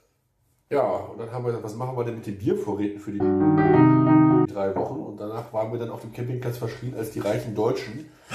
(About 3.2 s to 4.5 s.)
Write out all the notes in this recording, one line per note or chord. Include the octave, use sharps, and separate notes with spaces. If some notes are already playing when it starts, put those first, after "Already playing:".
Already playing: G2 F#4
D#3
G4
F#4
C3 D#4
D#3 D#4
F#4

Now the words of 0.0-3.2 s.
Ja, und dann haben wir gesagt, was machen wir denn mit den Biervorräten für die